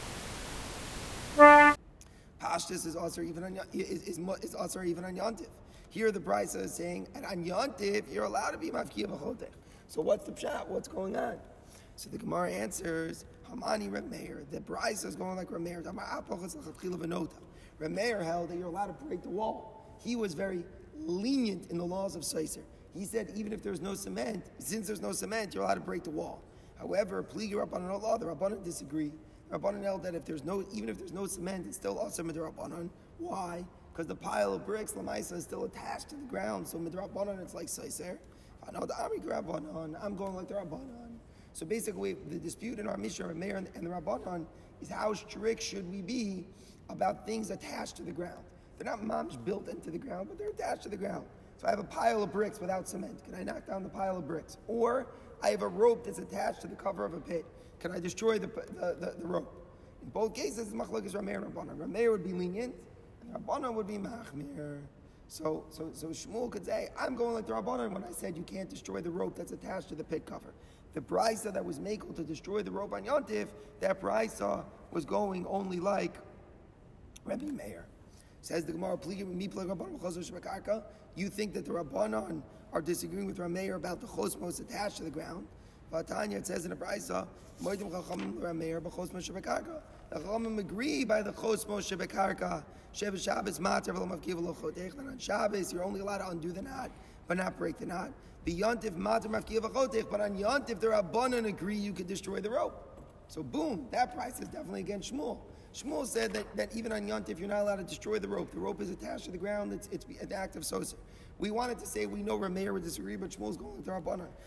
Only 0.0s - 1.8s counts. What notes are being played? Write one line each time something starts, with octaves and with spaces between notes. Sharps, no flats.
D4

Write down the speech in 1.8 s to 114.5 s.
Pashtus is also even on is, is, is also even on Yontif. Here the Brisa is saying, and on Yontif, you're allowed to be mafkiya b'chodech. So what's the pshat? What's going on? So the Gemara answers, Hamani Reb Meir. The Brisa is going like Reb Meir. Reb Meir held that you're allowed to break the wall. He was very lenient in the laws of Seiser. He said even if there's no cement, since there's no cement, you're allowed to break the wall. However, Pligi Rabbanan Allah, the Rabbanan disagree. Rabbanan held that if there's no, even if there's no cement, it's still also Midrabanan. Why? Because the pile of bricks, Lamaisa, is still attached to the ground. So Midrabanan, it's like Seiser. I know the Ami Rabbanan, I'm going like the Rabbanan. So basically, the dispute in our Mishnah, Meir and the Rabbanan, is how strict should we be about things attached to the ground. They're not moms built into the ground, but they're attached to the ground. So I have a pile of bricks without cement. Can I knock down the pile of bricks? Or I have a rope that's attached to the cover of a pit. Can I destroy the, the, the, the rope? In both cases, Machlok is Rameir and Rabbanan. Rameir would be lenient, and Rabbanan would be Machmir. So, so, so Shmuel could say, I'm going like the Rabbanan when I said you can't destroy the rope that's attached to the pit cover. The brisa that was makel to destroy the rope on Yontif, that brisa was going only like Rabbi Meir. Says the Gemara, you think that the Rabbanon are disagreeing with Rameir about the chosmos attached to the ground. Vatanya, it says in the Brisa, the Chachamim agree by the chosmos shebekarka. Sheva Shabbos on Shabbos, you're only allowed to undo the knot, but not break the knot. Beyontif matar mavkiv but on Yontif, the Rabbanon agree you could destroy the rope. So boom, that Brisa is definitely against Shmuel. Shmuel said that, that even on Yontif, you're not allowed to destroy the rope. The rope is attached to the ground. It's, it's an act of sosa. We wanted to say we know Rameir would disagree, but Shmuel's going to Rabbanan.